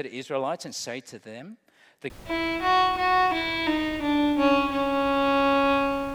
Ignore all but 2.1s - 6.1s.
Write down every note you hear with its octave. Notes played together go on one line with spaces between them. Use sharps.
E4
F#4
F#4
E4
D#4
D4
C#4
C#4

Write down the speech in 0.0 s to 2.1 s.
the Israelites and say to them, The